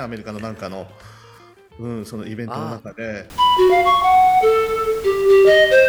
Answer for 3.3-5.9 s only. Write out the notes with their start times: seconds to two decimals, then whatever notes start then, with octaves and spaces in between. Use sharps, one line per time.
3.38 B5
3.58 F#4
3.71 F5
3.85 C#6
4.03 F#5
4.42 A4
5.04 G4
5.28 G4
5.46 D#5
5.71 C5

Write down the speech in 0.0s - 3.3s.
アメリカのなんかの,、うん、そのイベントの中で。